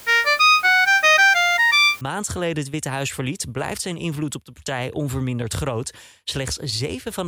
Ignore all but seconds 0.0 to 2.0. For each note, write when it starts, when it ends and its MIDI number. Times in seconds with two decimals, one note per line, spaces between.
0.07 0.21 70
0.25 0.34 74
0.39 0.56 87
0.64 0.85 78
0.87 0.98 79
1.03 1.17 75
1.18 1.31 79
1.35 1.53 77
1.58 1.70 82
1.72 1.90 86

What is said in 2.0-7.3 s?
maand geleden het Witte Huis verliet, blijft zijn invloed op de partij onverminderd groot. Slechts zeven van